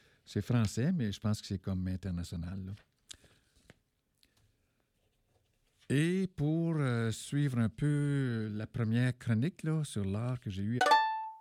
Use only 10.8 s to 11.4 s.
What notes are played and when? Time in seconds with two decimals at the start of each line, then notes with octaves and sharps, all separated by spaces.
10.81 F#5
10.86 D5
10.91 A5